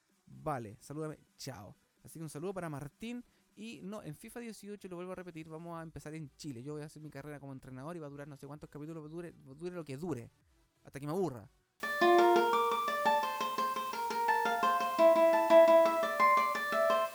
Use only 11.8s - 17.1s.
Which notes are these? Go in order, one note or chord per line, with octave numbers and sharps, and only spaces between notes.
D5
F4
A#4
A#4
D6
D6
D5
A5
C5
C5
C5
C5
A#4
A#4
A5
F5
C5
C5
E4
E4
A5
E4
E4
E5
D5
C6
D5
D5
E5
C5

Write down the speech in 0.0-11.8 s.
Vale. Salúdame. Chao. Así que un saludo para Martín. Y no, en FIFA 18, lo vuelvo a repetir, vamos a empezar en Chile. Yo voy a hacer mi carrera como entrenador y va a durar no sé cuántos capítulos, dure, dure lo que dure, hasta que me aburra.